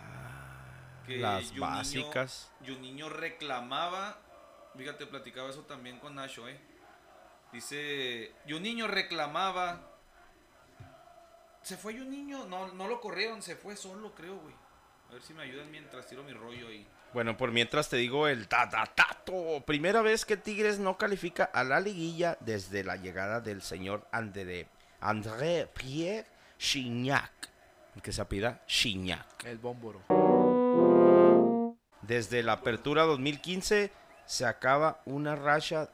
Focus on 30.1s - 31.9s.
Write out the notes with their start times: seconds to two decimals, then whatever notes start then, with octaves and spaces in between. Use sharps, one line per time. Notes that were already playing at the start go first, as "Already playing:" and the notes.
Already playing: G2 D#3 F#3
30.24 B3
30.73 F2 C3 F3 G#3
31.21 A#3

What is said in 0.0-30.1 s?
Que Las Juninho- básicas. Juninho reclamaba, fíjate, platicaba eso también con Nacho, eh. Dice, Juninho reclamaba. ¿Se fue Juninho? No, no lo corrieron, se fue solo, creo, güey. A ver si me ayudan mientras tiro mi rollo ahí. Bueno, por mientras te digo el tatatato. Primera vez que Tigres no califica a la liguilla desde la llegada del señor André, André Pierre Chignac. Que se apida Chignac. El bómboro.